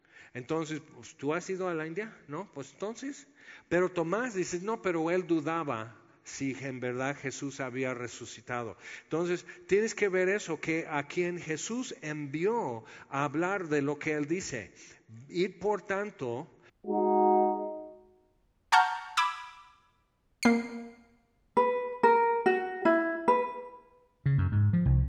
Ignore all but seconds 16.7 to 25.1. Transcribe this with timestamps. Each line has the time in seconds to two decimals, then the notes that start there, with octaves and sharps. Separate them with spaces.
16.87 G#3 D#4 F#4
18.72 F#5 A5 A#5 C#6 F6 G6
19.17 B5 D6 E6 G#6
20.43 A#3 C7
21.57 B4
22.03 A#4
22.46 F#4
22.85 E4
23.28 B4
24.26 C#3
24.38 F#2
24.52 G#2
24.73 F3
24.85 C2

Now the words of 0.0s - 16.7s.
Entonces, pues, ¿tú has ido a la India? ¿No? Pues entonces, pero Tomás dice, no, pero él dudaba si en verdad Jesús había resucitado. Entonces, tienes que ver eso, que a quien Jesús envió a hablar de lo que él dice, ir por tanto